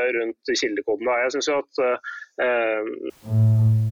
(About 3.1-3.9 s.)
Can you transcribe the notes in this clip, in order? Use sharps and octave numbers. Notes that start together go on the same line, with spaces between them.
A2